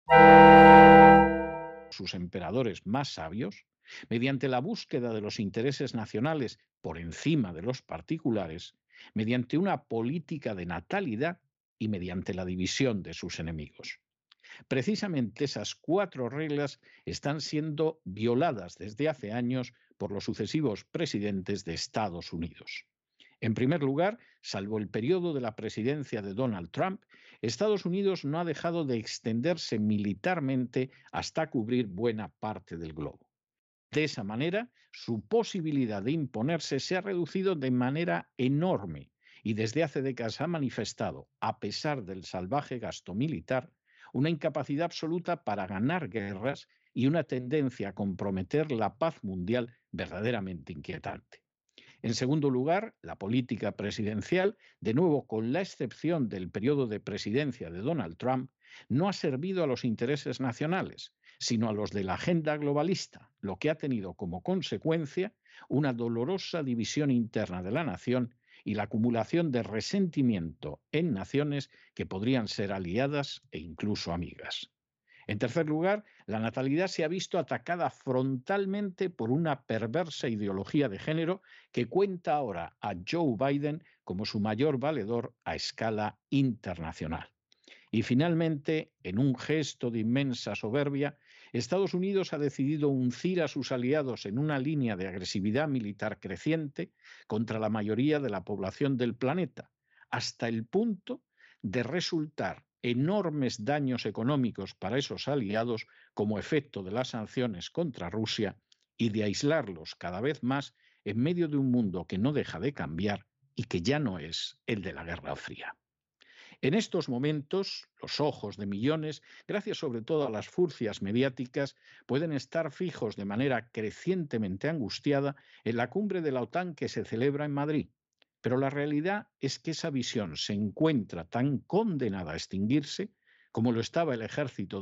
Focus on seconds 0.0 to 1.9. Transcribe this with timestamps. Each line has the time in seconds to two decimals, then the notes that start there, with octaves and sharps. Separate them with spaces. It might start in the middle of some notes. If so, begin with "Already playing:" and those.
0.10 C2 D#3 B4 E5 G5 A#5